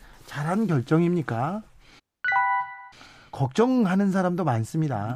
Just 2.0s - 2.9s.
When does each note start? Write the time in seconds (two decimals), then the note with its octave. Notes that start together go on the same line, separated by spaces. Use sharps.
2.24 F#6
2.28 B6
2.32 G5
2.36 B5